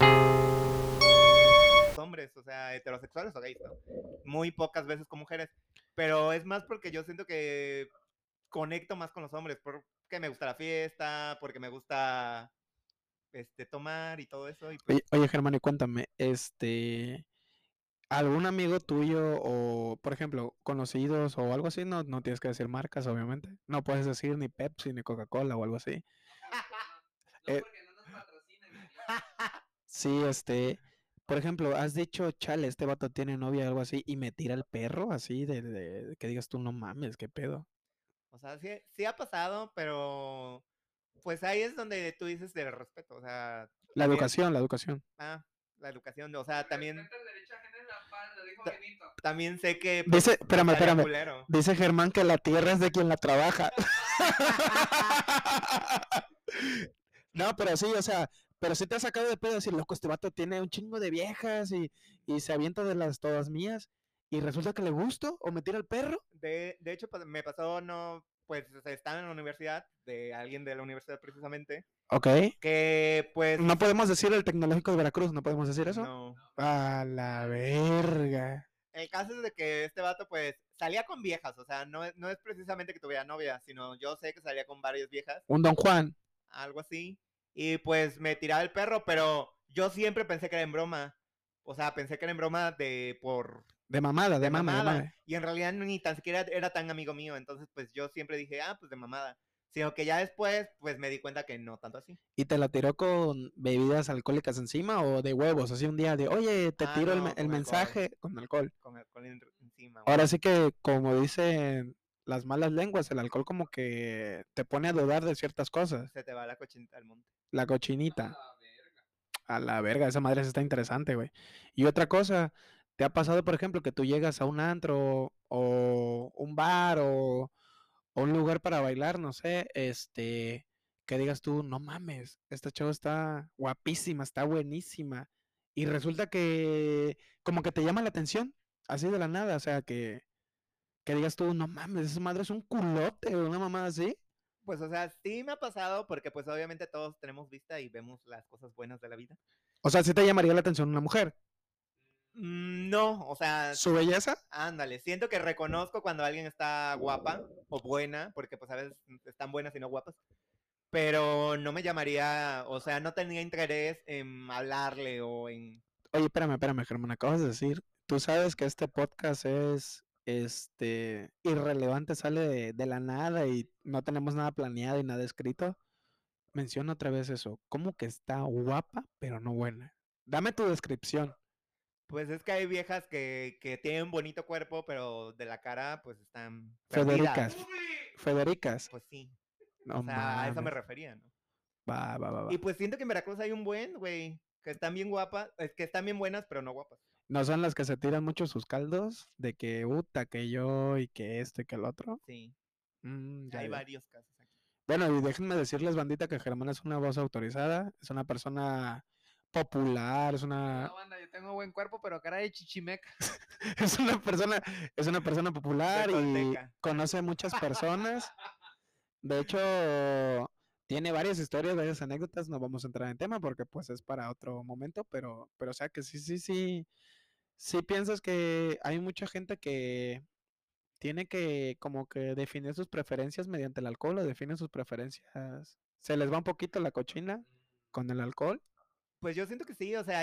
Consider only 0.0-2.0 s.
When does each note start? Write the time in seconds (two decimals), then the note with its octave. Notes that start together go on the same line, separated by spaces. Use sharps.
0.01 C3 G#4
1.01 D5 C#6